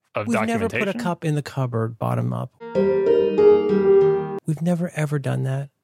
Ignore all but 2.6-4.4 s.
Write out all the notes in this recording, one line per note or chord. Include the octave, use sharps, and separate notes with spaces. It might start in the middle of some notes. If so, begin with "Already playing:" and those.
Already playing: A#3
G3 C5
D#4 A#4
A#3 G#4
G3
G4
D#3